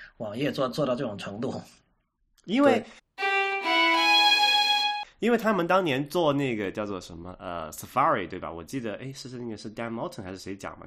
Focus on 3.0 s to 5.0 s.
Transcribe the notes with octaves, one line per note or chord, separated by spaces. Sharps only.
G4
E4 F#5
G#5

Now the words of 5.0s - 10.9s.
因为他们当年做那个叫做什么呃 Safari 对吧？我记得哎是是那个是 Dan Moulton 还是谁讲嘛？